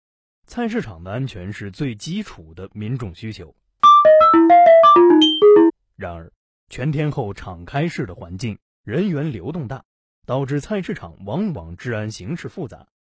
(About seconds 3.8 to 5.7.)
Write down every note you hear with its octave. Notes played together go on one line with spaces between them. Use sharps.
D6
D#5
E6
E4
F5
E5
D6
F4
D#4
G7
G#4
E4